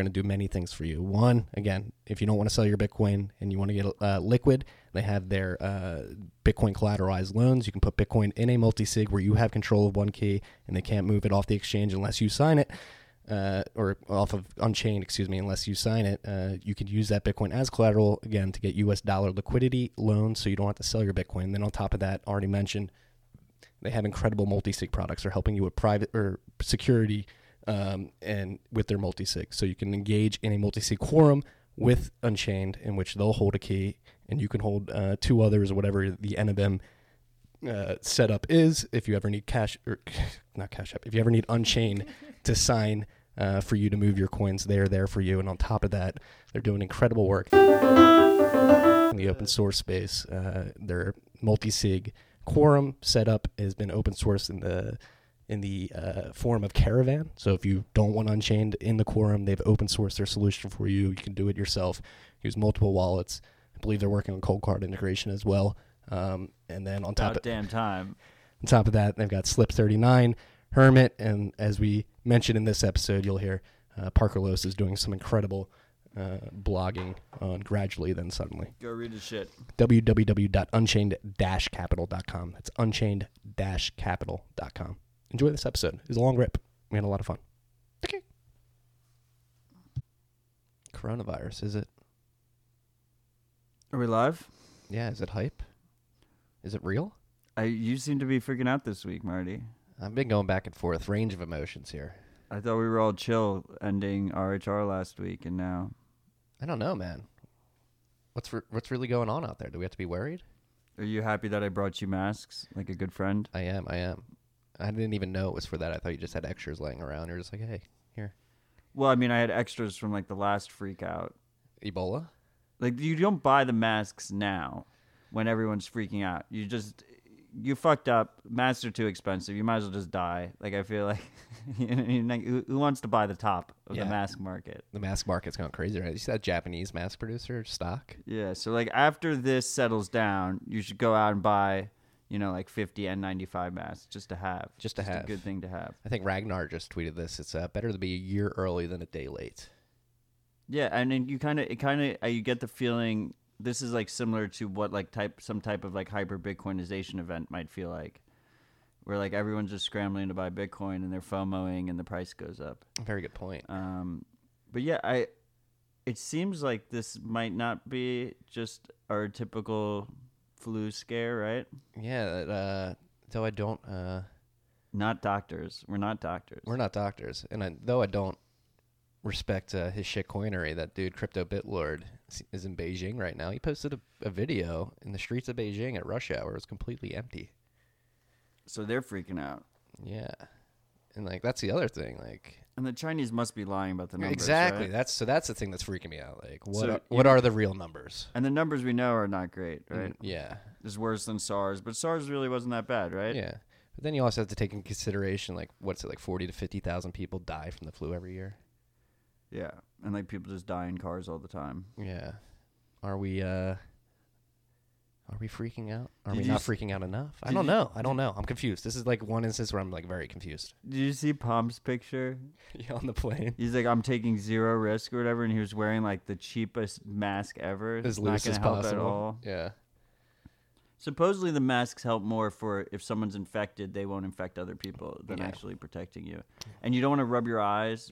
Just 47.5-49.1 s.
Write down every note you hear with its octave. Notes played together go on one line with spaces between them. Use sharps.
G4
D4
C4
E4
G4
D4
C4
D4
E4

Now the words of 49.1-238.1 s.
in the open source space. Uh, their multi-sig quorum setup has been open source in the in the uh, form of Caravan. So if you don't want Unchained in the quorum, they've open sourced their solution for you. You can do it yourself. Use multiple wallets. I believe they're working on Coldcard integration as well. Um, and then on top About of damn time. on top of that, they've got Slip 39, Hermit, and as we mentioned in this episode, you'll hear uh, Parker Lewis is doing some incredible uh, blogging on Gradually Then Suddenly. Go read his shit. www.unchained-capital.com. That's unchained-capital.com. Enjoy this episode. It was a long rip. We had a lot of fun. Okay. Coronavirus, is it? Are we live? Yeah, is it hype? Is it real? I you seem to be freaking out this week, Marty. I've been going back and forth, range of emotions here. I thought we were all chill ending RHR last week, and now I don't know, man. What's re- what's really going on out there? Do we have to be worried? are you happy that I brought you masks like a good friend? I am. I am. I didn't even know it was for that. I thought you just had extras laying around. You're just like, hey, here, Well, I mean, I had extras from like the last freak out. Ebola. Like you don't buy the masks now when everyone's freaking out. You just you fucked up. Masks are too expensive. You might as well just die. Like I feel like, you know, who who wants to buy the top of Yeah. the mask market? The mask market's gone crazy, right? You see that Japanese mask producer stock? Yeah. So like after this settles down, you should go out and buy, you know, like fifty N95 masks just to have. Just to have. a good thing to have. I think Ragnar just tweeted this. It's uh, better to be a year early than a day late. Yeah, and then you kind of it kind of uh, you get the feeling this is like similar to what like type some type of like hyper Bitcoinization event might feel like, where like everyone's just scrambling to buy Bitcoin and they're FOMOing and the price goes up. Very good point. Um, but yeah, I it seems like this might not be just our typical flu scare, right? yeah. Uh, though I don't. Uh, Not doctors. We're not doctors. we're not doctors, and I, though I don't respect uh, his shit coinery, that dude Crypto Bitlord is in Beijing right now. He posted a, a video in the streets of Beijing at rush hour. It was completely empty. So they're freaking out. Yeah, and like that's the other thing. Like And the Chinese must be lying about the numbers. exactly. right? That's so that's the thing that's freaking me out. Like what So are, what you- are the real numbers? And the numbers we know are not great, right? Mm, Yeah, It's worse than SARS, but SARS really wasn't that bad, right? yeah. But then you also have to take in consideration like what's it like forty to fifty thousand people die from the flu every year. Yeah. And like people just die in cars all the time. Yeah. Are we uh are we freaking out? Are Did we you not s- freaking out enough? I did don't you- know. I don't know. I'm confused. This is like one instance where I'm like very confused. Did you see Pomp's picture? Yeah, on the plane. He's like, I'm taking zero risk or whatever, and he was wearing like the cheapest mask ever. As not loose gonna as help possible. At all. Yeah. Supposedly, the masks help more for if someone's infected, they won't infect other people than Yeah. actually protecting you. And you don't want to rub your eyes.